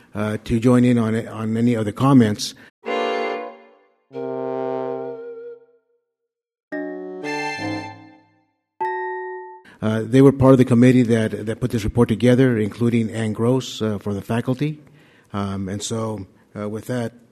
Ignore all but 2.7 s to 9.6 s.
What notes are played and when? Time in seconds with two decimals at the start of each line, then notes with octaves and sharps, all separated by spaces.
2.85 A#3 D4 F4 G4 A4 B4 C#5
4.13 C3 A#4
6.72 F#3 D4 D#5 A#6
7.23 D3 G5 A5 C7
7.57 A1 G#2
8.81 F#4 A5 A#6